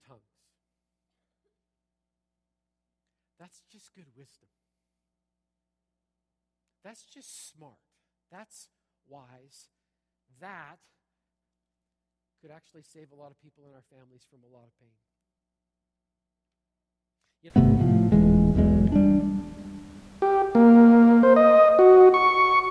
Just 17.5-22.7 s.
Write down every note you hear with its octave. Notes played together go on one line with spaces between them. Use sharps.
G#1 C3 A3 B3
A2 F3
D#1 E3 G#3
E1 B1 E2 G#3
G3 D4
G4
A#3
C5
D#5
F#4
C#6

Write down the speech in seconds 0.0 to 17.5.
tongues. That's just good wisdom. That's just smart. That's wise. That could actually save a lot of people in our families from a lot of pain. You